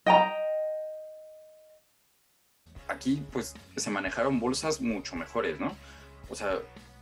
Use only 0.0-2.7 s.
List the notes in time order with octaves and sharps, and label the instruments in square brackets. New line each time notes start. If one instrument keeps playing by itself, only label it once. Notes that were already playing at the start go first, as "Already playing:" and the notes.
[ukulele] D#5 G5 A#5